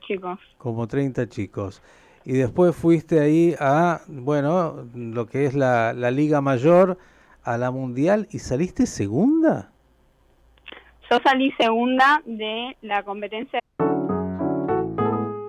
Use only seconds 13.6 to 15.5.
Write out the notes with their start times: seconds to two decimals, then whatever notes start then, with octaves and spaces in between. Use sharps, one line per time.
13.79 D3 F#3 C#4 E4 F#4 A4
14.09 F#2 G#4
14.39 D3 F#3 C#4 E4
14.68 A1 F#4 A4
14.98 A2 G#3 B3 G#4
15.05 A4
15.12 G#4